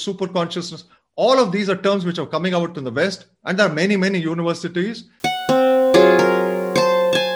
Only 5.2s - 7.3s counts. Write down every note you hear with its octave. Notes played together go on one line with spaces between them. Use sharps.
F#5
C4
F#3 F4 G#4
A#4
C5 A5
G#5 A5